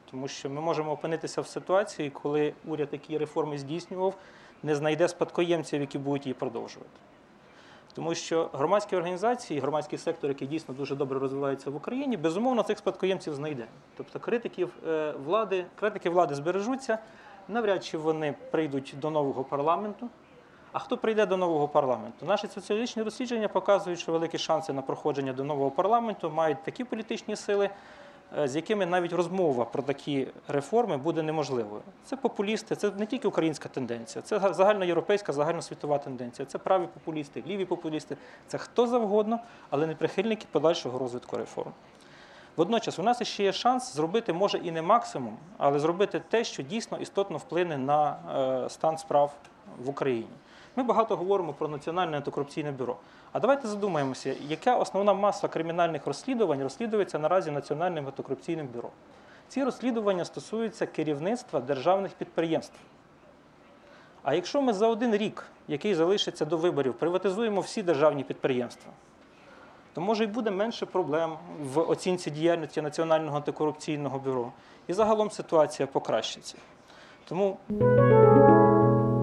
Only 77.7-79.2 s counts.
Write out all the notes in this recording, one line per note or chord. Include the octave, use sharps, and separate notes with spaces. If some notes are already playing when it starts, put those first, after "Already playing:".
Already playing: G#3
B2 B4
B2 C#5
A4
G#3
G#4
G#3 C#4
G#3 E4
G#3
B2
B2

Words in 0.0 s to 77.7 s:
тому що ми можемо опинитися в ситуації, коли уряд, який реформи здійснював, не знайде спадкоємців, які будуть її продовжувати. Тому що громадські організації, громадський сектор, який дійсно дуже добре розвивається в Україні, безумовно цих спадкоємців знайде. Тобто критиків е, влади, критики влади збережуться, навряд чи вони прийдуть до нового парламенту. А хто прийде до нового парламенту? Наші соціологічні дослідження показують, що великі шанси на проходження до нового парламенту мають такі політичні сили, з якими навіть розмова про такі реформи буде неможливою. Це популісти, це не тільки українська тенденція, це загальноєвропейська, загальносвітова тенденція. Це праві популісти, ліві популісти, це хто завгодно, але не прихильники подальшого розвитку реформ. Водночас у нас ще є шанс зробити, може і не максимум, але зробити те, що дійсно істотно вплине на е, стан справ в Україні. Ми багато говоримо про Національне антикорупційне бюро. А давайте задумаємося, яка основна маса кримінальних розслідувань розслідується наразі Національним антикорупційним бюро. Ці розслідування стосуються керівництва державних підприємств. А якщо ми за один рік, який залишиться до виборів, приватизуємо всі державні підприємства, то може й буде менше проблем в оцінці діяльності Національного антикорупційного бюро. І загалом ситуація покращиться. Тому